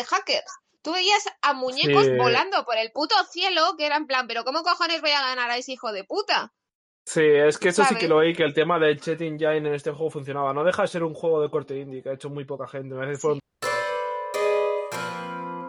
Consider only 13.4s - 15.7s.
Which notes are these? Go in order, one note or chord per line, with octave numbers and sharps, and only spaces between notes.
A4 B4 C5 D5
G#4 B4 D5 D#5
F3 A#3 C4 B4